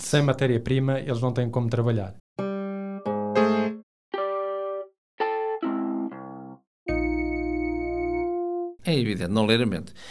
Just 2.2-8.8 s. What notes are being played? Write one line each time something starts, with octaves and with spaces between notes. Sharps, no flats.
G3
G#2
A3 G#4 C5
G4 D5
A4 G5 A5
G#3 C4 E4
C2
A#1 D#4 F4 C#7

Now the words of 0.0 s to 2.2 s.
Sem matéria-prima, eles não têm como trabalhar.